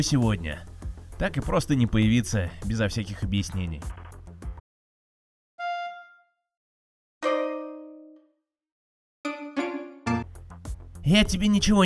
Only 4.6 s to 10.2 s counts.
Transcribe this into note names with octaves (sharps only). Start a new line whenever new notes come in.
F5
D#4 C5 D5 D#5
D4 D#6 D7
C#4 D4 F4 D7
F2 A#2 A#3 A5 D6 C7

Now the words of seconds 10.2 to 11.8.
«Я тебе ничего